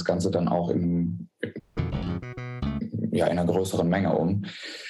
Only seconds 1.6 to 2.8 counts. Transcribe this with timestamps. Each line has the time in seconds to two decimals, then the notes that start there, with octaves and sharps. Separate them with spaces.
1.77 F2 B2 D3 D#3
1.91 F1 C#2 D3
2.06 F2 G#2 C#3
2.22 B2
2.37 B2
2.62 C#2 A3